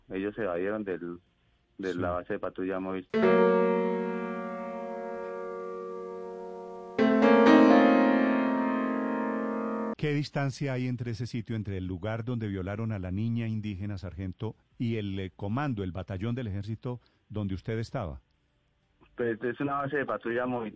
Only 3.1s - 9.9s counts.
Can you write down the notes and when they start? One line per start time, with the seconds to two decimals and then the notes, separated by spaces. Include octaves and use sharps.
3.14 A3
3.22 F#3 A#3
6.98 A3 C4
7.22 A#3 C#4
7.46 C4 D#4
7.69 C#4 F4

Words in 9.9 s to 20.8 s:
¿Qué distancia hay entre ese sitio, entre el lugar donde violaron a la niña indígena, sargento, y el eh, comando, el batallón del ejército donde usted estaba? Pues es una base de patrulla móvil.